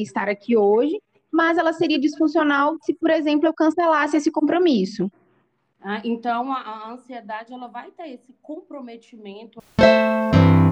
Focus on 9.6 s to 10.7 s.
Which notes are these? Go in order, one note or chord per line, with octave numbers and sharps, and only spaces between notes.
A3 C5 E5
G2 E3 C4